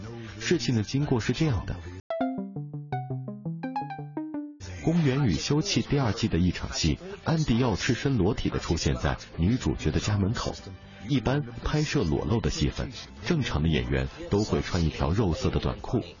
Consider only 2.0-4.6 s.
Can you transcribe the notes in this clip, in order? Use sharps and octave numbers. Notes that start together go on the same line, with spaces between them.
E5
C4 F5
G3
D3
D3
C3 F#5
C3
G#3
E3
C4 G5
G#5
D3
G5
D3
D#4
D4